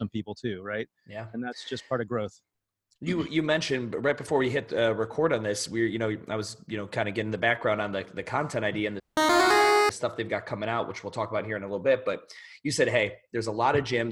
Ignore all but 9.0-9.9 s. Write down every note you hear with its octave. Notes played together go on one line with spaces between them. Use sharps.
D#4
F4
F#4
G#4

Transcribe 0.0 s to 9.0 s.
some people too right yeah and that's just part of growth you you mentioned right before we hit uh, record on this, we're you know I was you know kind of getting the background on the the content idea and the